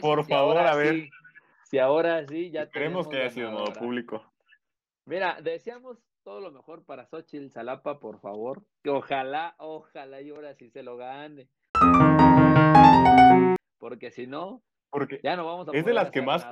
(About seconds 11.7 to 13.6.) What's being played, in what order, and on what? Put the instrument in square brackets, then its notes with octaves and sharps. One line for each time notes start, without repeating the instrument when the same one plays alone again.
[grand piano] E6
F2 D#6
D6
D#3
F2 A#5
D#3
D#3
F2 G#5
A5
C3 A#5
F#5
C3
F#5
F#3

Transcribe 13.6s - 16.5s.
Porque si no, Porque ya no vamos a es de las que más nada.